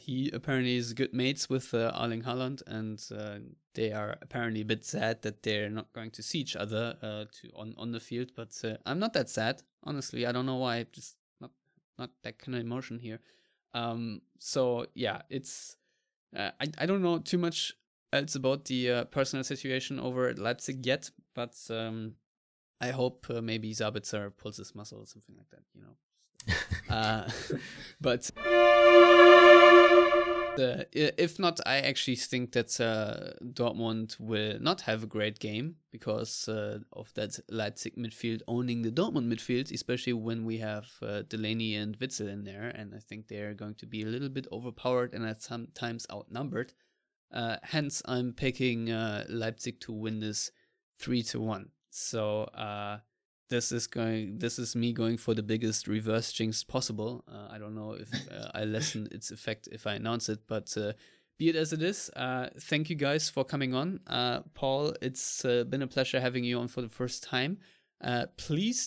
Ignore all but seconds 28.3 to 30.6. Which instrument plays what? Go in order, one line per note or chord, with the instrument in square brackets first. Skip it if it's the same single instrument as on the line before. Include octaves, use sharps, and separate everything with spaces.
[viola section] F4 D5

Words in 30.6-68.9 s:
uh, if not, I actually think that uh, Dortmund will not have a great game because uh, of that Leipzig midfield owning the Dortmund midfield, especially when we have uh, Delaney and Witsel in there. And I think they're going to be a little bit overpowered and at some times outnumbered. Uh, hence, I'm picking Leipzig to win this 3 to 1. So, this is going this is me going for the biggest reverse jinx possible. Uh, i don't know if uh, i lessen its effect if i announce it but uh, be it as it is uh, thank you guys for coming on. Uh, paul it's uh, been a pleasure having you on for the first time. Please